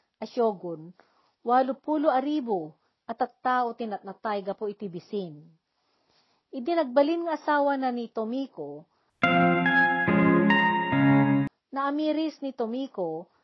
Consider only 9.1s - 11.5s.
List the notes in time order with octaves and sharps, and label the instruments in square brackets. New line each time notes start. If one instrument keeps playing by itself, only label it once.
[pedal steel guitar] F3 C4 F5
G#5
F3 G#3 C#4
A#5
C#3 G#3 C#4